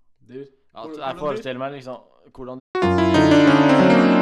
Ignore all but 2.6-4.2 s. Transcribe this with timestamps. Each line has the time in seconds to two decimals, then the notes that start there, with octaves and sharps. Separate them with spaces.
2.75 F#4
2.82 F#2 F4
2.98 E4
3.14 D3 D#4
3.31 D4
3.47 D3 C#4
3.69 C4
3.79 F#3
3.90 A#3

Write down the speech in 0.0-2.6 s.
dyr. Ja, Hvordan- jeg forestiller meg liksom Hvordan